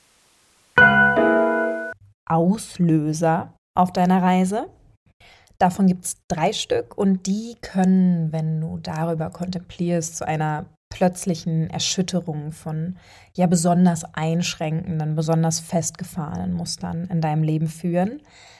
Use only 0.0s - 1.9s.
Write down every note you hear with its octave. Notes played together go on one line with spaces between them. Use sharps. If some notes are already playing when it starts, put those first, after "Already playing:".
C#2 B4 F5 F#6
A#3 E4 G#4 E5